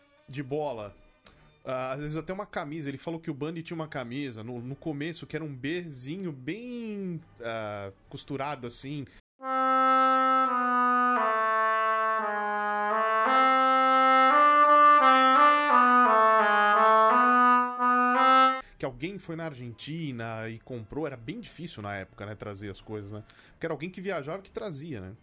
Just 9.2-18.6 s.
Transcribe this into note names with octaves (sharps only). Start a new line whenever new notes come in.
C4
B3
A3
G#3
A3
C4
D4
D4
C4
D4
B3
A3
G#3
A3
B3
B3
C4